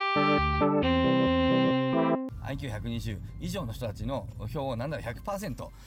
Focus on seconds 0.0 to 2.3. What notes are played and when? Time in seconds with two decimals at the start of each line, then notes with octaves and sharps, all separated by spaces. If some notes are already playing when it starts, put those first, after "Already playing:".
Already playing: G4
0.16 D3 G3 D4 A4
0.38 D2
0.60 D3 G3 D4 A4
0.82 E2 C4
1.04 C3 E3 G3
1.26 E2
1.49 C3 E3 G3
1.71 C3
1.93 E3 A3 E4 G4